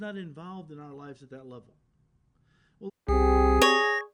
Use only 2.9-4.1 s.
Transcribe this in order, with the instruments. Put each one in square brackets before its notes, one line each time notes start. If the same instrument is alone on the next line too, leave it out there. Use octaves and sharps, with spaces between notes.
[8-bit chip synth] C2 [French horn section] C4 G4 [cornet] G#4
[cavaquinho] C#5 [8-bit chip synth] A#6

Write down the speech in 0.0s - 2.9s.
not involved in our lives at that level. Well,